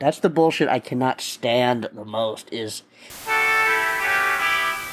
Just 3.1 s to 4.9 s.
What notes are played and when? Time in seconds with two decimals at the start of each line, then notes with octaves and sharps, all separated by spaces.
3.27 G3 D4 F#4 A4
3.64 A3 E4 G4
4.00 A3 C#4 F#4 G4
4.36 B3 E4 G4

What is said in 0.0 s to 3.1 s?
That's the bullshit I cannot stand the most is